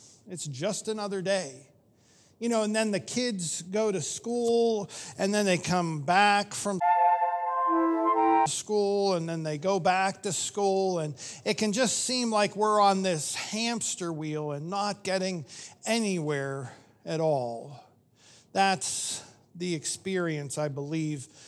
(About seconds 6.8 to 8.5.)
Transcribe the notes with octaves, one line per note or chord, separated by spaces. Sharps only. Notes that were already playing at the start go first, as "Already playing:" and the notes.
Already playing: F5 A5
C5
C5
C5
E4
A4
C6
E4 G5 A#5